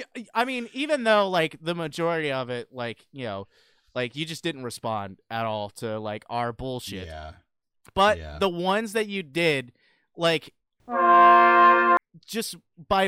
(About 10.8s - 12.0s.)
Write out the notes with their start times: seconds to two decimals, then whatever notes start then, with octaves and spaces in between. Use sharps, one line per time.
10.90 A#3 F4 C5